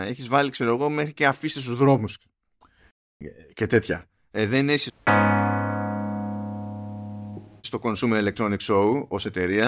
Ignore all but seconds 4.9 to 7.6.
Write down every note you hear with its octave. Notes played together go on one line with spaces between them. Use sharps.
G#2 B3 C#4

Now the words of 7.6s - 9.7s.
στο Consumer Electronics Show ως εταιρεία,